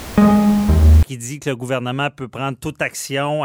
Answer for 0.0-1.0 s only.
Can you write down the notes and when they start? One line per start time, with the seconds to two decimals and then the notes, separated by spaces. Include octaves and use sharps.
0.18 G#3
0.69 D#2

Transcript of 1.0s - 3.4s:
qui dit que le gouvernement peut prendre toute action